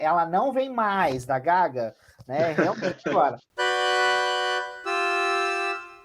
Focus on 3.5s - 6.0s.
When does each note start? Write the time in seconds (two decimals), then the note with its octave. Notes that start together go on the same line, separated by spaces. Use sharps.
3.58 F#4 B4 D5 B5 F#6 G6
4.86 F4 G4 E6